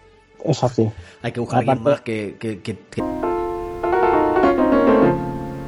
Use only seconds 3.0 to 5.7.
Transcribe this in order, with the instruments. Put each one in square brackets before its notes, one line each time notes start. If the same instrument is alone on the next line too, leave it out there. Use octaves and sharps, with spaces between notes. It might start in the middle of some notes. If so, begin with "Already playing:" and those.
Already playing: [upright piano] C4 D#4 F4
F4 A4
F4 A4
F#4 A#4
F4 A4
D#4 F#4
F#4
C#4 F4
C4 D#4
A#3 C#4
A3 C4
C#3 F3